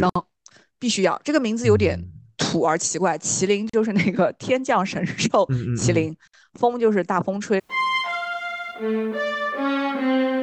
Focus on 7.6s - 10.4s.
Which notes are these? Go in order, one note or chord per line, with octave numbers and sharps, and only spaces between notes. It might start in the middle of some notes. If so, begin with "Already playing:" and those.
C6
F5
A3
D5
C#4
C4